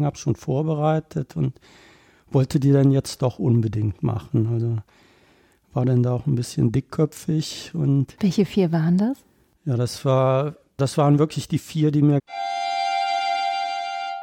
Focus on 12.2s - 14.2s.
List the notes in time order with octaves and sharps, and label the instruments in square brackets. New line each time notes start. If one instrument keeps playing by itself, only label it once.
[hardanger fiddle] F5 G5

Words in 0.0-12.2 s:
habe, schon vorbereitet und wollte die dann jetzt doch unbedingt machen. Also war dann da auch ein bisschen dickköpfig und. Welche vier waren das? Ja, das war, das waren wirklich die vier, die mir